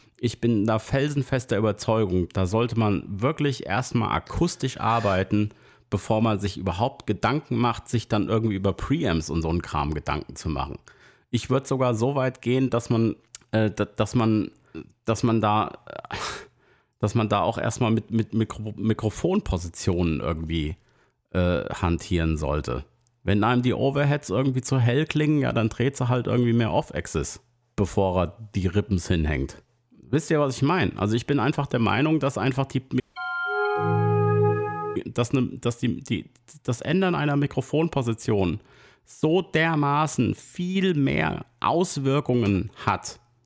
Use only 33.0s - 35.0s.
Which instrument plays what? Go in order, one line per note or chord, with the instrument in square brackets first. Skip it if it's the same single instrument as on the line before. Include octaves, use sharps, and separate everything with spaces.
[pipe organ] F#5 C6 F6
[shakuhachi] G#4
[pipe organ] A2 E3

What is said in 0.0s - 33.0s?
Ich bin da felsenfester Überzeugung, da sollte man wirklich erstmal akustisch arbeiten, bevor man sich überhaupt Gedanken macht, sich dann irgendwie über Preamps und so einen Kram Gedanken zu machen. Ich würde sogar so weit gehen, dass man, äh, dass man, dass man da, dass man da auch erstmal mit, mit Mikro Mikrofonpositionen irgendwie äh, hantieren sollte. Wenn einem die Overheads irgendwie zu hell klingen, ja, dann dreht sie halt irgendwie mehr Off-Axis, bevor er die Rippens hinhängt. Wisst ihr, was ich meine? Also ich bin einfach der Meinung, dass einfach die,